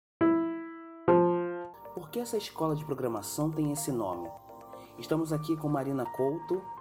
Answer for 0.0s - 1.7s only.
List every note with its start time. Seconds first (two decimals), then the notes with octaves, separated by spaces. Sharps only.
0.21 E4
1.08 F3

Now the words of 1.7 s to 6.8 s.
por que essa escola de programação tem esse nome. Estamos aqui com Marina Couto,